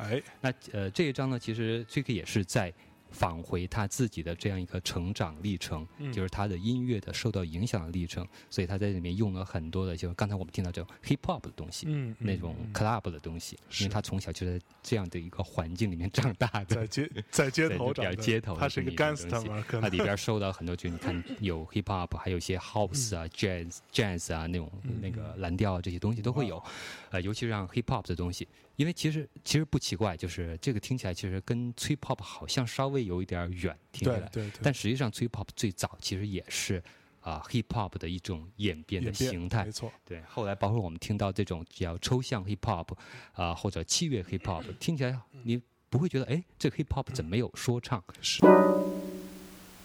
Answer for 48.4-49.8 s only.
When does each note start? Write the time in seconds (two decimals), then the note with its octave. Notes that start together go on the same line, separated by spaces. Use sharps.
48.42 F#3 G3 D4 D#4 B4